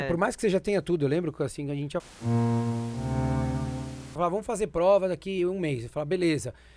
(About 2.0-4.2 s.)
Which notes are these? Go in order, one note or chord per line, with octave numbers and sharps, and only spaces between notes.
A#2
D2 C3